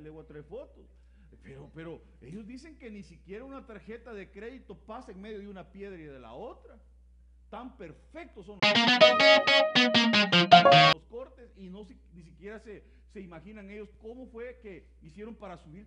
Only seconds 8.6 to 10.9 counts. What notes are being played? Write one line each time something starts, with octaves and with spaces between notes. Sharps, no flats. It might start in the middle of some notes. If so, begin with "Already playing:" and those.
G#3
A#3
B3
B3 D#5
C#4
C#4
B3
A#3
G#3
F3
F3 F5
C#5
D#3